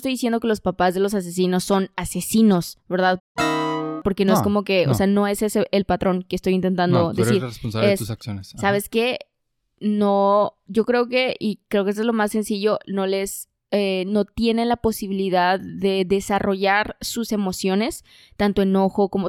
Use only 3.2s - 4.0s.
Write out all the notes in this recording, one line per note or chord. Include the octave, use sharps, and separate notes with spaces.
D#3 C#4 D#4 E5 F5 B5 E6 A#6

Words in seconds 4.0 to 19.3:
Porque no, es como que, no. o sea, no es ese el patrón que estoy intentando no, tú decir. eres responsable de tus acciones. Ajá. ¿Sabes qué? No, yo creo que, y creo que eso es lo más sencillo, no les, eh, no tienen la posibilidad de desarrollar sus emociones, tanto enojo como